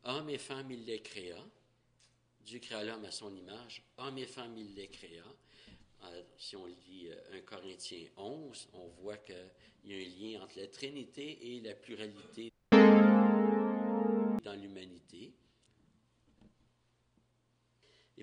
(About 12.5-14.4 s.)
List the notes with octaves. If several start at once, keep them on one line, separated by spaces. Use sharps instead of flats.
G#3 A#3 C4 A4 A#4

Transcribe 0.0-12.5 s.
Hommes et femmes, il les créa. Dieu créa l'homme à son image. Hommes et femmes, il les créa. Euh, si on lit 1 euh, Corinthiens 11, on voit qu'il y a un lien entre la Trinité et la pluralité